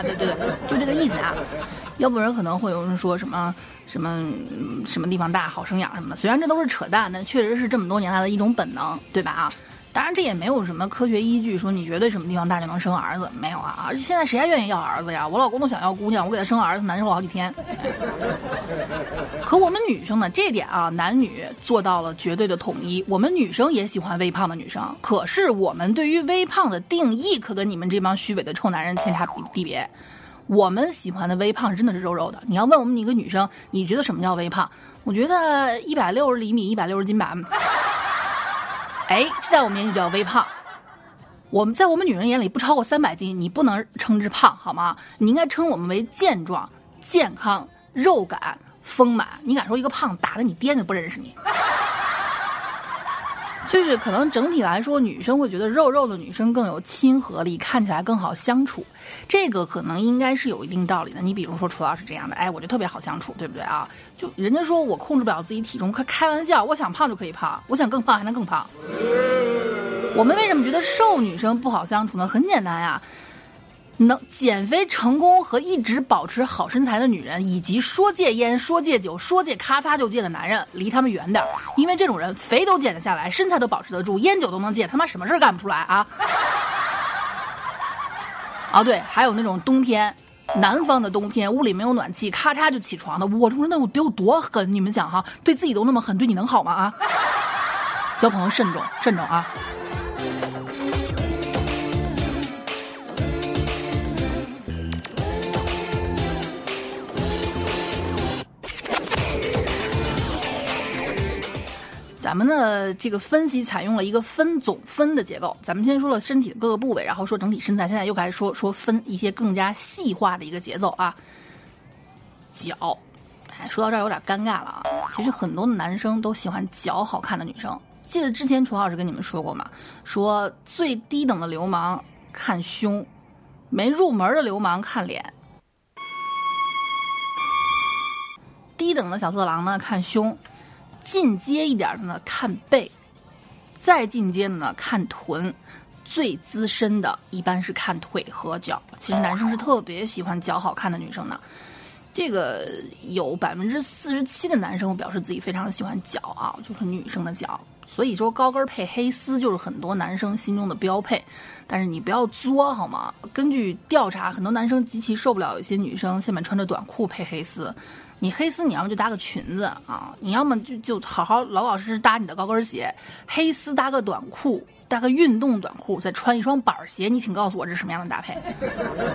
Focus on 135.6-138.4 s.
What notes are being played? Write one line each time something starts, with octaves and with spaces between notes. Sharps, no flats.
C#6
C#6 D6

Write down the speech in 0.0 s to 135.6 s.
对对对，就这个意思啊。要不然可能会有人说什么什么什么地方大好生养什么的，虽然这都是扯淡，但确实是这么多年来的一种本能，对吧？啊。当然，这也没有什么科学依据，说你绝对什么地方大就能生儿子，没有啊！而且现在谁还愿意要儿子呀？我老公都想要姑娘，我给他生儿子难受了好几天。可我们女生呢？这点啊，男女做到了绝对的统一。我们女生也喜欢微胖的女生，可是我们对于微胖的定义可跟你们这帮虚伪的臭男人天差地别。我们喜欢的微胖是真的是肉肉的。你要问我们一个女生，你觉得什么叫微胖？我觉得一百六十厘米，一百六十斤吧。哎，这在我们眼里叫微胖。我们在我们女人眼里不超过三百斤，你不能称之胖，好吗？你应该称我们为健壮、健康、肉感、丰满。你敢说一个胖，打的你爹都不认识你。就是可能整体来说，女生会觉得肉肉的女生更有亲和力，看起来更好相处。这个可能应该是有一定道理的。你比如说楚老师这样的，哎，我就特别好相处，对不对啊？就人家说我控制不了自己体重，开开玩笑，我想胖就可以胖，我想更胖还能更胖。我们为什么觉得瘦女生不好相处呢？很简单呀。能减肥成功和一直保持好身材的女人，以及说戒烟、说戒酒、说戒咔嚓就戒的男人，离他们远点因为这种人肥都减得下来，身材都保持得住，烟酒都能戒，他妈什么事儿干不出来啊？啊，对，还有那种冬天，南方的冬天，屋里没有暖气，咔嚓就起床的，我这人那我得有多狠？你们想哈，对自己都那么狠，对你能好吗？啊？交朋友慎重，慎重啊！咱们的这个分析采用了一个分总分的结构。咱们先说了身体的各个部位，然后说整体身材，现在又开始说说分一些更加细化的一个节奏啊。脚，哎，说到这儿有点尴尬了啊。其实很多的男生都喜欢脚好看的女生。记得之前楚老师跟你们说过吗？说最低等的流氓看胸，没入门的流氓看脸，